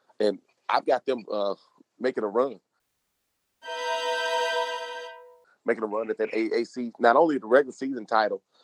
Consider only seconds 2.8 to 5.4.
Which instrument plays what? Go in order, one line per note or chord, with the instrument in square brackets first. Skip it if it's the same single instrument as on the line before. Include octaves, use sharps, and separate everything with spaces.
[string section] B4 E5 A#5 G6